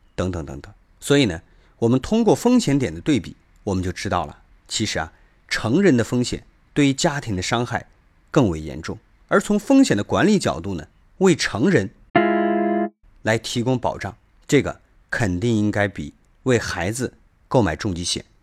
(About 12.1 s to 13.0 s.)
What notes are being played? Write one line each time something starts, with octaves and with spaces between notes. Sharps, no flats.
G#3 E4 F4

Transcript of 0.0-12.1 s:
等等等等。所以呢，我们通过风险点的对比，我们就知道了，其实啊。成人的风险对于家庭的伤害更为严重，而从风险的管理角度呢，为成人